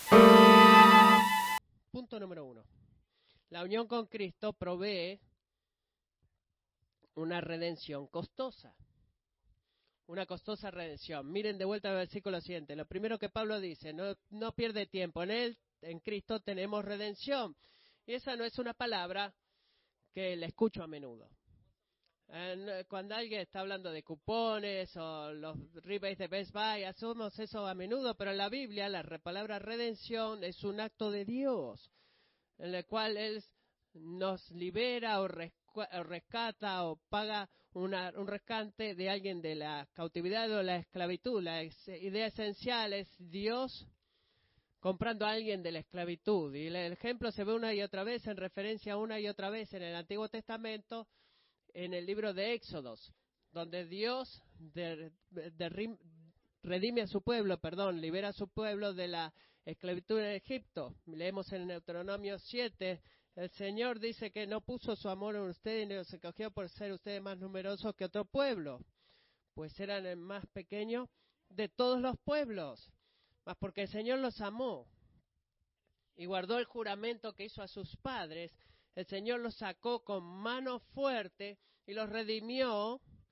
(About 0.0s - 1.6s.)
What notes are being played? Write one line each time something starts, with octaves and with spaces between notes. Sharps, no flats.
G3 A3 A#3 A5 B5 D#6